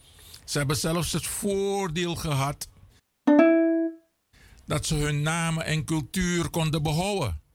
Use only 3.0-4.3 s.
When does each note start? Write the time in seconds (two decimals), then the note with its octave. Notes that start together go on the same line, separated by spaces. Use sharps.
3.27 D4
3.39 E4